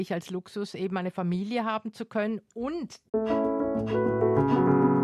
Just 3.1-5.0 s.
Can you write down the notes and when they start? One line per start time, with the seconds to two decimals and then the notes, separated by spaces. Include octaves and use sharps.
3.14 A3
3.30 C#4 E4
3.44 A3
3.60 C#4 E4
3.75 A2
3.90 A3 F#4 B4
4.06 A2
4.21 A3 F#4 B4
4.36 C#3
4.51 F#3 B3
4.67 C#3
4.82 F#3 B3